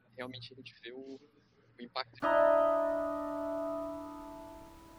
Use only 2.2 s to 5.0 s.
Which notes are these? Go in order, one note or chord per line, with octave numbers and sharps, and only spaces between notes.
D4 E4 D#5 A#5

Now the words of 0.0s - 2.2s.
realmente a gente vê o, o impacto